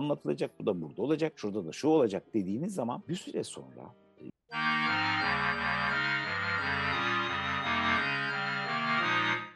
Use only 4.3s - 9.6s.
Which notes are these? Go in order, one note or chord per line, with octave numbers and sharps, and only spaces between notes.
D#3 A#3 D#4 G6
G#2 F3 C4 D#4 F6
D#2 C#3 G3 G6
D#2 C#3 G3
C#3 G#3 D#4 F6
G2 F3 G#3
F2 C#3 G3 C4 G6
A#2 G3 C#4 F4 D#6
F2 C#3 G3 C4
F2 C3 G3 A#3 D#4
C#3 G#3 C#4 G6
C#3 G3 C4 F6
C3 D#3 A#3
A#2 F3 G#3 D#4 D#6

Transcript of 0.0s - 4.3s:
anlatılacak, bu da burada olacak, şurada da şu olacak dediğiniz zaman bir süre sonra e,